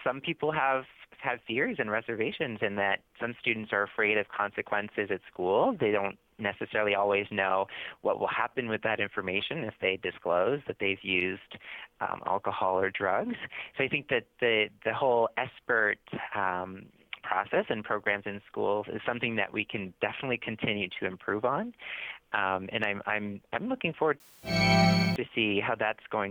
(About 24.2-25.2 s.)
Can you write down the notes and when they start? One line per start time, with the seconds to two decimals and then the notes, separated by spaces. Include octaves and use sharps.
24.45 G#1 F3 G3 E5 G5 C#7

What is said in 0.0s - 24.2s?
some people have have fears and reservations, and that some students are afraid of consequences at school. They don't necessarily always know what will happen with that information if they disclose that they've used um, alcohol or drugs. So I think that the the whole SBIRT um, process and programs in schools is something that we can definitely continue to improve on. Um, and I'm I'm I'm looking forward